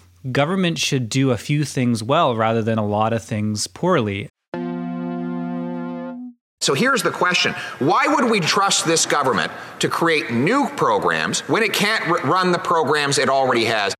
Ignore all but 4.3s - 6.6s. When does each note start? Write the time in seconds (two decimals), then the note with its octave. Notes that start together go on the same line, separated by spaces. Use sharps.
4.54 F3 B3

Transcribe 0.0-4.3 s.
government should do a few things well rather than a lot of things poorly.